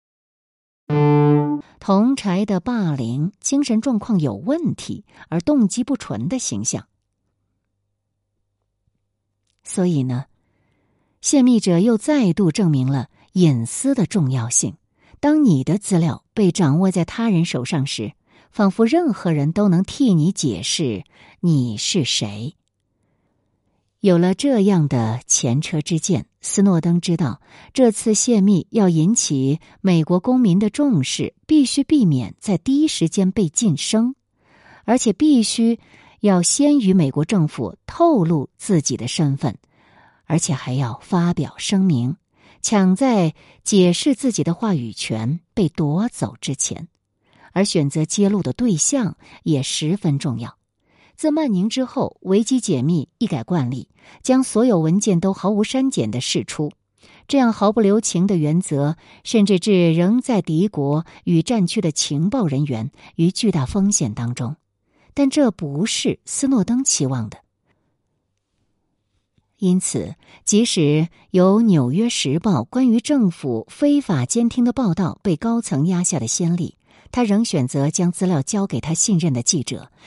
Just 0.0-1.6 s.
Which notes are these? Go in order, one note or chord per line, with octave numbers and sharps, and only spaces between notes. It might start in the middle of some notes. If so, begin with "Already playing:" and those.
D3 D4